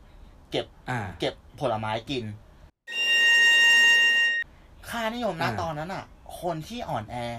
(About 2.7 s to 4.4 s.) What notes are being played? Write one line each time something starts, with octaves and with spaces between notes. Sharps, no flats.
A#6 F7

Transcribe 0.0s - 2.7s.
เก็บอ่าเก็บผลไม้กิน